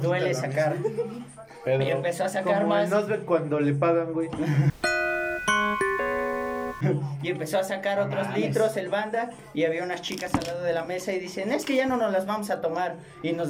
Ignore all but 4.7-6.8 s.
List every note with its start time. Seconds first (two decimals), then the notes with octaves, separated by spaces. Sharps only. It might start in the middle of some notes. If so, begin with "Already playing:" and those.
4.84 F4 D#5 F#6 B6 D#7
5.48 G#3 C6 C#6 F#6 C#7
5.81 G4 A6
5.99 B3 G#4 C#5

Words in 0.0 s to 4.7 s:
duele sacar. Pedro. Y empezó a sacar Como más. cuando le pagan, güey.